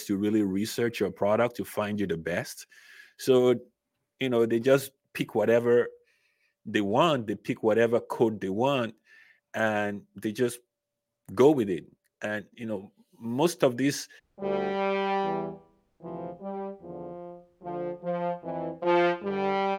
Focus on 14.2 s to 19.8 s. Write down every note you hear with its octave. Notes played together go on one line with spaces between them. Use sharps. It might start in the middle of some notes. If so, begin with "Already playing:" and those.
D2 D3 G3
E2 E3
D2 C3 E3 F3
G3
E2 D3 F3
D2 D3 F3
F3
F2 E3
F3
G2 D3 G3